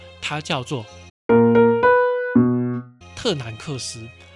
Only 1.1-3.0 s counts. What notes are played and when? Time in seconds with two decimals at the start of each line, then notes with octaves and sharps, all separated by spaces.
1.29 A#2 A#4
1.55 A#4
1.83 B4
2.35 B2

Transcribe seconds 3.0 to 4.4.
特南克斯。